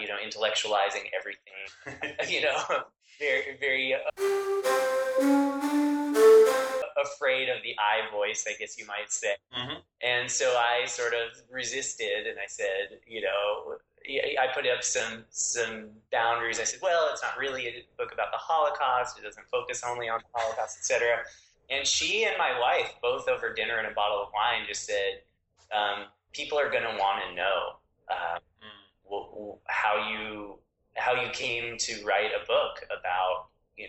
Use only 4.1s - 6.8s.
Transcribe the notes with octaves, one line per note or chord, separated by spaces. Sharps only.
G4
C5
C#4
D4
A4
C5